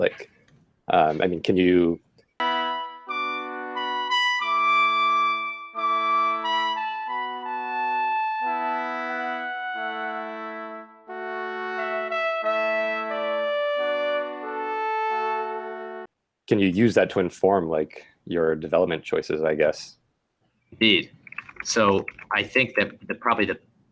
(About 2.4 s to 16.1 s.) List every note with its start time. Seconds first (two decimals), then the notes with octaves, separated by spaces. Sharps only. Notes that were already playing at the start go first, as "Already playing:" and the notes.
Already playing: B3 E4 B5
3.08 B3 D4 F#4 D6
3.74 B5
4.08 B5
4.41 A3 E4 D6
5.75 A3 E4 D6
6.43 B5
6.76 A5
7.09 B3 F#4 B5
7.42 A5
8.42 B3 E4
9.09 F#5
9.76 A3 E4
11.09 A3 F#4
11.76 E5
12.09 E5
12.42 A3 E4 E5
13.09 D5
13.77 B3 D4 F#4
14.43 A4
15.10 A3 F#4